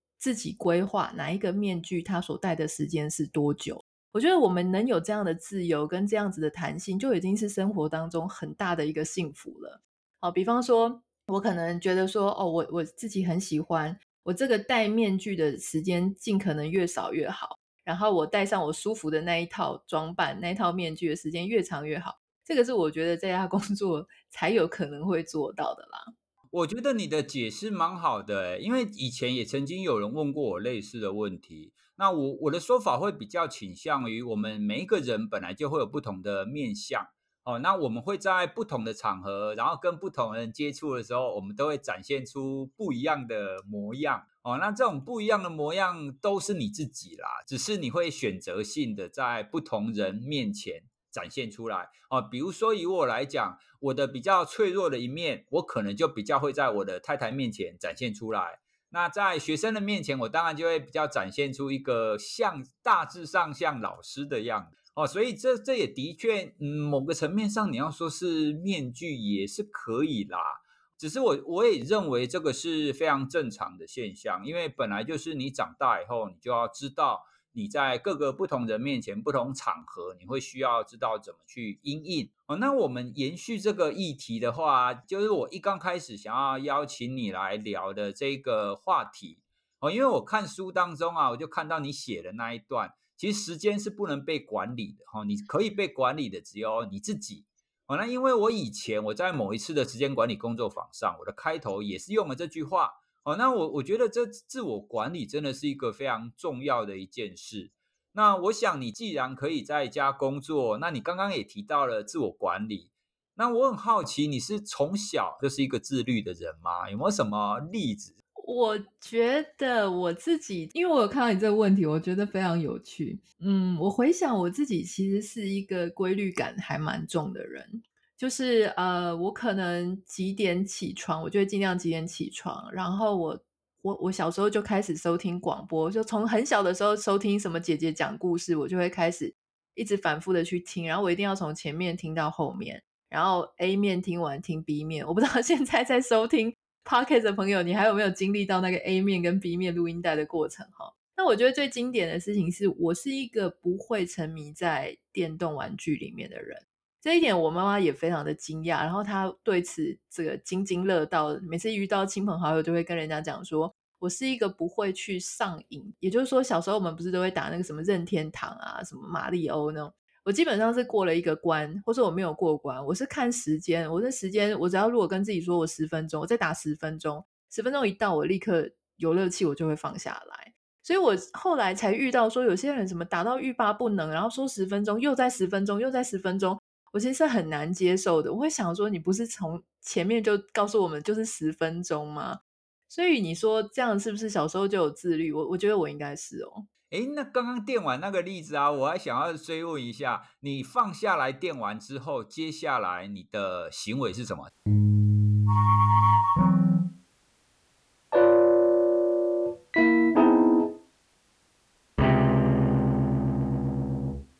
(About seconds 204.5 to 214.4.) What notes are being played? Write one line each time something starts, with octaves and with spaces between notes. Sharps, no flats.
G#2
A#5 C#6
E3 F#3 C4
F4 B4 C#5 D5 A5
A#3 E4 B6
B3 C4 D#4 E4 G#4 A5
C#2 C3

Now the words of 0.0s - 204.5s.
自己规划哪一个面具它所戴的时间是多久？我觉得我们能有这样的自由跟这样子的弹性，就已经是生活当中很大的一个幸福了。好，比方说，我可能觉得说，哦，我我自己很喜欢我这个戴面具的时间尽可能越少越好。然后我戴上我舒服的那一套装扮，那一套面具的时间越长越好。这个是我觉得在家工作才有可能会做到的啦。我觉得你的解释蛮好的，因为以前也曾经有人问过我类似的问题。那我我的说法会比较倾向于，我们每一个人本来就会有不同的面相。哦，那我们会在不同的场合，然后跟不同人接触的时候，我们都会展现出不一样的模样。哦，那这种不一样的模样都是你自己啦，只是你会选择性的在不同人面前展现出来。哦，比如说以我来讲，我的比较脆弱的一面，我可能就比较会在我的太太面前展现出来。那在学生的面前，我当然就会比较展现出一个像大致上像老师的样子。哦，所以这这也的确，嗯，某个层面上你要说是面具也是可以啦。只是我我也认为这个是非常正常的现象，因为本来就是你长大以后，你就要知道你在各个不同人面前、不同场合，你会需要知道怎么去因应。哦，那我们延续这个议题的话，就是我一刚开始想要邀请你来聊的这个话题。哦，因为我看书当中啊，我就看到你写的那一段。其实时间是不能被管理的哈，你可以被管理的只有你自己。好，那因为我以前我在某一次的时间管理工作坊上，我的开头也是用了这句话。好，那我我觉得这自我管理真的是一个非常重要的一件事。那我想你既然可以在家工作，那你刚刚也提到了自我管理，那我很好奇，你是从小就是一个自律的人吗？有没有什么例子？我觉得我自己，因为我有看到你这个问题，我觉得非常有趣。嗯，我回想我自己，其实是一个规律感还蛮重的人。就是呃，我可能几点起床，我就会尽量几点起床。然后我我我小时候就开始收听广播，就从很小的时候收听什么姐姐讲故事，我就会开始一直反复的去听。然后我一定要从前面听到后面，然后 A 面听完听 B 面。我不知道 现在在收听。Podcast 的朋友，你还有没有经历到那个 A 面跟 B 面录音带的过程？哈，那我觉得最经典的事情是我是一个不会沉迷在电动玩具里面的人，这一点我妈妈也非常的惊讶，然后她对此这个津津乐道，每次遇到亲朋好友就会跟人家讲说，我是一个不会去上瘾，也就是说，小时候我们不是都会打那个什么任天堂啊，什么马里欧那种。我基本上是过了一个关，或是我没有过关，我是看时间。我的时间，我只要如果跟自己说我十分钟，我再打十分钟，十分钟一到，我立刻有乐器我就会放下来。所以我后来才遇到说，有些人什么打到欲罢不能，然后说十分钟，又在十分钟，又在十分钟。我其实是很难接受的，我会想说，你不是从前面就告诉我们就是十分钟吗？所以你说这样是不是小时候就有自律？我我觉得我应该是哦。诶，那刚刚电玩那个例子啊，我还想要追问一下，你放下来电玩之后，接下来你的行为是什么？